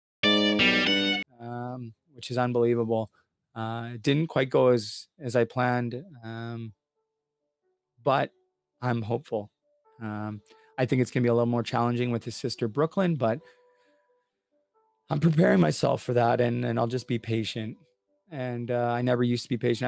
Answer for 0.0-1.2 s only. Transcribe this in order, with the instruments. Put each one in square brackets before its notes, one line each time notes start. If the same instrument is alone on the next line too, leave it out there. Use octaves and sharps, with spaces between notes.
[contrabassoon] G#2 [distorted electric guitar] D5
[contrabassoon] B1 [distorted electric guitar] G3
[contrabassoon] G2 [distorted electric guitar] F#5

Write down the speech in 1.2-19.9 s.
um, which is unbelievable. Uh, it didn't quite go as as I planned, um, but I'm hopeful. Um, I think it's going to be a little more challenging with his sister Brooklyn, but I'm preparing myself for that, and and I'll just be patient. And uh, I never used to be patient.